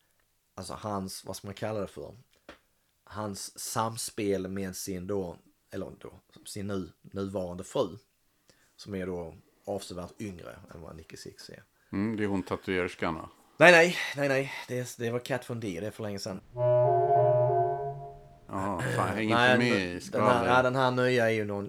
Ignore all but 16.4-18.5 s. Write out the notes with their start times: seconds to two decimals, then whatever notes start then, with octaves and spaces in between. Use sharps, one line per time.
16.54 B2
16.84 C#3
17.06 C#3
17.15 B2
17.47 C#3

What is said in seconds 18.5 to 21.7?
Ja, fan, jag Nej, inte med den- här, ja, den här nya är ju någon,